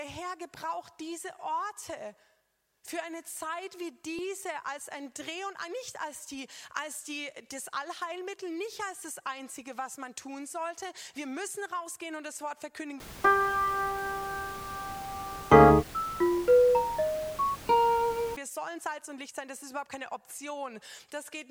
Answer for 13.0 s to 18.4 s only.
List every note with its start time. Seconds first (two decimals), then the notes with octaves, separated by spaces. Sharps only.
13.24 G4
15.51 D2 A#3 C#4 D#4 G#4 A4 F5 C#6
15.95 E6
16.20 F4
16.48 B4
16.75 A#5
16.98 D#5
17.39 C#6
17.69 A#4